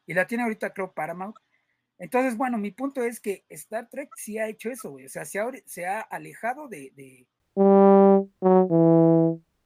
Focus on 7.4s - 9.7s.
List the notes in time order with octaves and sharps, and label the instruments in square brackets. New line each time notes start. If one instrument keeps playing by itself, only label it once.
[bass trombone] G3
F#3
E3